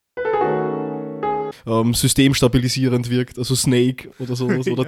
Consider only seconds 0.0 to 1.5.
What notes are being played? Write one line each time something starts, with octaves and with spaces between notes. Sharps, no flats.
B4
A4
G#4
D#3 A3 C#4 F#4
G#4